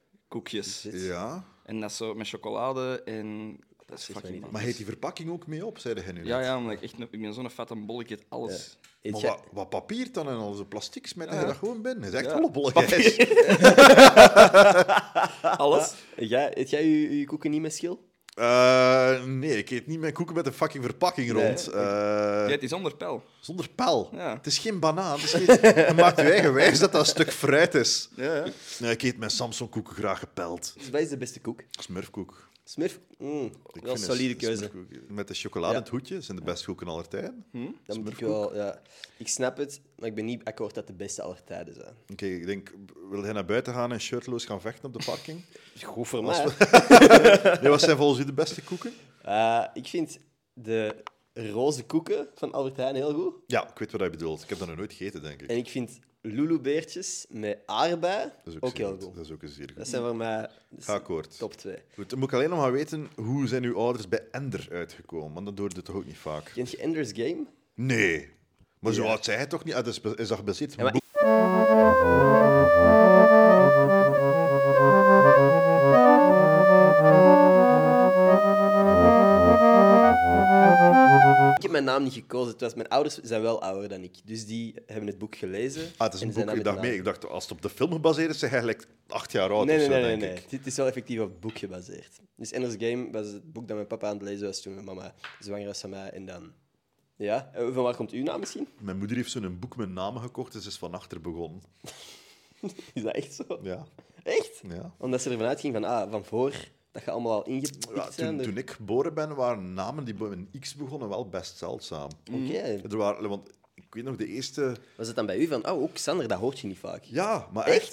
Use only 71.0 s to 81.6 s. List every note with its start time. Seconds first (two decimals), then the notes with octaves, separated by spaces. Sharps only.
71.17 D5
71.23 A3 C#5
71.37 F#3
71.52 A3
71.67 A3
71.77 C#5
71.81 F2 C5
71.96 F2 B4
72.11 C#3
72.20 A3 C5
72.32 C#5
72.40 C#3 D5
72.55 F2
72.69 F2
72.83 A3
72.99 F#3
73.14 A3
73.28 A3
73.43 F#3 D#5
73.57 C#3 D5
73.72 C#3
73.87 G3 D5
74.01 C#3
74.11 D5
74.16 C#3 C#5
74.31 E3
74.46 C#3
74.60 C#3
74.75 C#3 C5
74.89 G3
75.05 G3
75.19 C#3
75.25 D5
75.33 C#3 C#5
75.48 E3
75.62 E3
75.77 C#3
75.92 B3 D#5
76.04 D4 D5
76.16 C#5
76.22 F#3
76.28 D5
76.36 D#3
76.51 F#3
76.66 F#3
76.80 D#3
76.95 D#3
77.04 D5
77.10 F#3 C#5
77.24 D4
77.39 F#3
77.54 B3
77.68 D#3
77.83 B3
77.98 F#3
78.12 F#3
78.27 G3 D#5
78.41 G3
78.56 G3
78.71 G3
78.85 F2 D#5
79.00 A#3
79.15 G3
79.30 F2
79.45 A#3
79.59 A#3
79.73 G3
79.89 A#3
80.03 F2 F#5
80.17 F2
80.32 G3
80.47 G3
80.62 F3 G5
80.77 F3
80.91 C4 G5
81.06 C#3
81.20 C#3 F#5
81.35 C#3